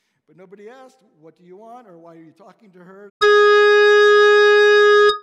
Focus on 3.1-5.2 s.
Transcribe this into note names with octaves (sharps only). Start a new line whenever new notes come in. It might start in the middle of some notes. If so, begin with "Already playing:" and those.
G#4 D#6 G#6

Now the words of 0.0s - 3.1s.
but nobody asked, What do you want? or Why are you talking to her?